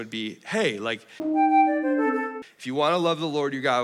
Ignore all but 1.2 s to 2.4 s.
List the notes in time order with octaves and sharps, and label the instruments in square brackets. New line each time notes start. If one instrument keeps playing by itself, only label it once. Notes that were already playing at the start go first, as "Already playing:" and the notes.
Already playing: [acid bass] D#4
[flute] G5
G5
D5
[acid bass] D4 [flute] C5
[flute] A4
[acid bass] C4
[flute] A4